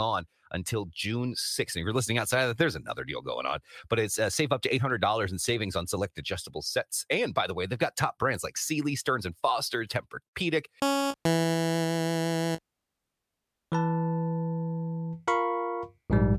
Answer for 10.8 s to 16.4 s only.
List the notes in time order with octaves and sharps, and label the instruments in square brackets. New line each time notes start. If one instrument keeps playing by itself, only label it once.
[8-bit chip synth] C#4
E3
[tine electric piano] E3 B4 A5
F4 A#4 F5 B5 C#6
A#1 G#2 G3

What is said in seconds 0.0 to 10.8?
on until June 6th. And if you're listening outside of that, there's another deal going on. But it's uh, save up to $800 in savings on select adjustable sets. And by the way, they've got top brands like Sealy, Stearns and Foster, Tempur-Pedic.